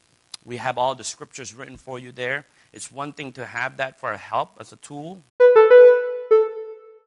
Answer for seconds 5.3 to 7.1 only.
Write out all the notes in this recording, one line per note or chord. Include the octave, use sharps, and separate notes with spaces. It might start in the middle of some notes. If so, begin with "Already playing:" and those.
B4
A4
B4
A4